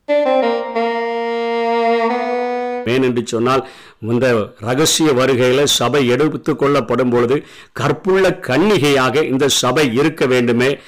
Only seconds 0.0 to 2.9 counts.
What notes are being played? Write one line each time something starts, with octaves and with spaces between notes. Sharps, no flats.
D4
C4
A#3
A#3
B3